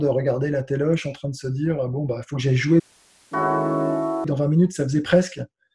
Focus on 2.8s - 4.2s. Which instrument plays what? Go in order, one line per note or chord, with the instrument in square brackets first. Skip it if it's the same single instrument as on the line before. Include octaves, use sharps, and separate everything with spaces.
[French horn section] D#3 G#3 C#4 [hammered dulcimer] E4 F#4 A4